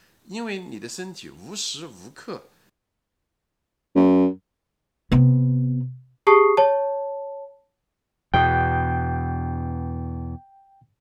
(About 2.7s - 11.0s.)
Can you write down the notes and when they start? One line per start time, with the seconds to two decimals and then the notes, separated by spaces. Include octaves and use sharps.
3.95 F#2
5.12 C3 B3
6.27 G4 G#4 A5 C#6 D#6 C7
6.57 C#5 A5
8.34 E2 B2 G5 G6